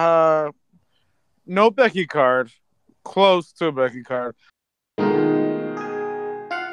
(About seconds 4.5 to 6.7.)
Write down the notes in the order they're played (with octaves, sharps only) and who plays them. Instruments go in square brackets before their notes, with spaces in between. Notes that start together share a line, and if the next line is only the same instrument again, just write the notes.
[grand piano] B2 D#3 G#3 [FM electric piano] A3 D#4 F4
[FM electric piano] G#4 G#5
F4 F5 F#5